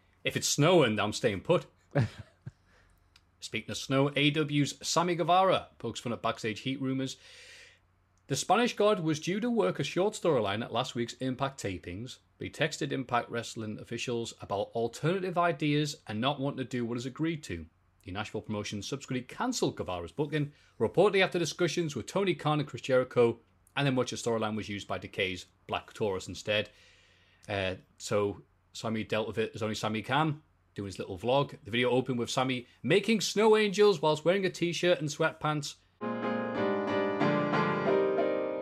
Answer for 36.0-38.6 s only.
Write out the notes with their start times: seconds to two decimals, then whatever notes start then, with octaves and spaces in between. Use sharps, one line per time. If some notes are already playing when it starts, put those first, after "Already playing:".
Already playing: A#2 G#3 C4 F4 G#4
36.22 A#2 G#3 C4 F4 G#4
36.55 G#2 G3 D4
36.87 G#2 G3 D4
37.20 G2 D3 F3 G#3 D4
37.52 G2 D3 F3 G#3 D4
37.85 G3 C4 D#4 A#4 D5
38.17 G3 C4 D#4 A#4 D5